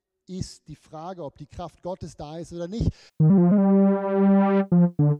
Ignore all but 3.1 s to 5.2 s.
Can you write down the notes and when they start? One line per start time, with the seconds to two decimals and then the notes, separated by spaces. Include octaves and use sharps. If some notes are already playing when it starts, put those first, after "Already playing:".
3.20 D#3
3.30 G3
3.38 F3
3.52 G#3
3.58 G3
4.72 F3
4.99 D3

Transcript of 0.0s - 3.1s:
ist die Frage, ob die Kraft Gottes da ist oder nicht.